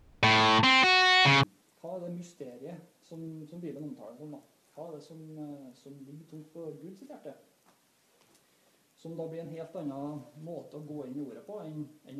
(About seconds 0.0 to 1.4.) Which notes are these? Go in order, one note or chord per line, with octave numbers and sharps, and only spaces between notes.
A2
C4
F#4
C#3